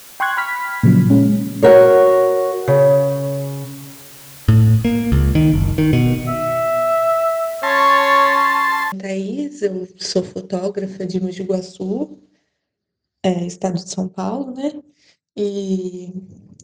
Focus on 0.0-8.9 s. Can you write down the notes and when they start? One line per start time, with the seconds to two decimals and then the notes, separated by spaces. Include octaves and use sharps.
0.20 G5 C6 C#6 F#6 G#6
0.37 B5 F6 B6
0.83 A#2 C#3 F3 F#3
1.10 G#3 C#4
1.63 F#4 A#4 C#5
2.68 C#3
4.48 A2
4.85 A#3
5.12 C#2
5.35 D#3
5.54 F#1
5.78 D#3
5.93 B2
6.28 E5
7.63 C#4 C#5 A5 C6